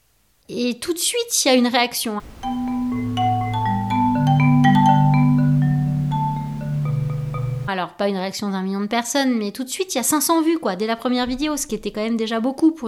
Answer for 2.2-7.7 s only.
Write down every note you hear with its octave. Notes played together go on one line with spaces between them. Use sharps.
B3 G5
B3
A2
A2 F#5
A2
A5
G3
B3 A5
D3
G5
B3
G3 G5
A5
D3 G5
B3
D3
F#3
D3
A3 A5
A3
D3
B2
B2
B2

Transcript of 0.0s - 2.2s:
Et tout de suite, il y a une réaction.